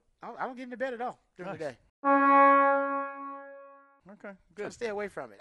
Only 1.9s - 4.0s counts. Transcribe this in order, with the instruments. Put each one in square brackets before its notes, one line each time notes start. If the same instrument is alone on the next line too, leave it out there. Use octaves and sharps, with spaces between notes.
[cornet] C#4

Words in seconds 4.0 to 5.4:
Okay, I good. stay away from it.